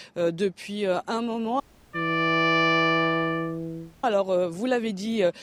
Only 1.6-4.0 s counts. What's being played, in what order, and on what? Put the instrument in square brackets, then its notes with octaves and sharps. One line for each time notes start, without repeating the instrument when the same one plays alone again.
[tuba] E3 [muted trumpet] D5